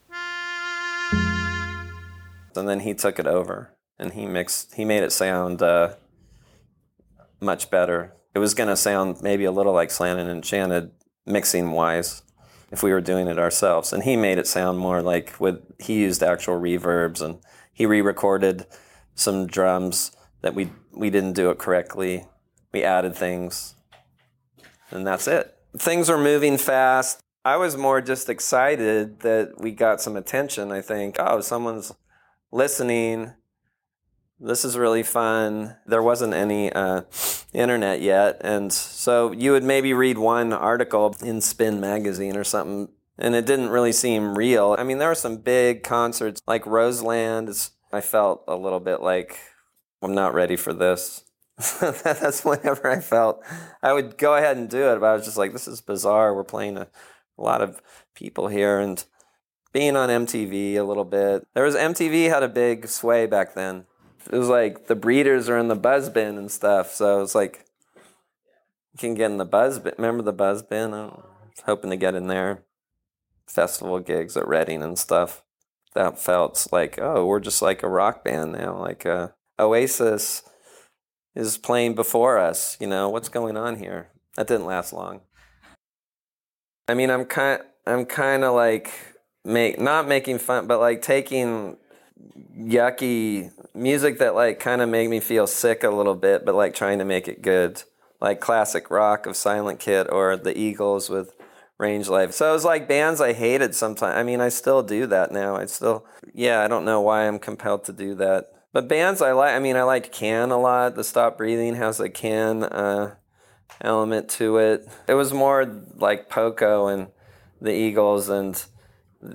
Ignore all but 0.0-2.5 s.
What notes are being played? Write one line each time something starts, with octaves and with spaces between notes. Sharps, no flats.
F4
F2 G#3